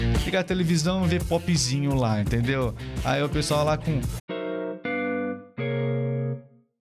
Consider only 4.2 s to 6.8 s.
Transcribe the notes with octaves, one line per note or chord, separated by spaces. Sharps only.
F#3 D#4 F#4 A#4 C5 E5
G2 B3 D4 B4 F5
C3 A#3 G#4 A#4 C#5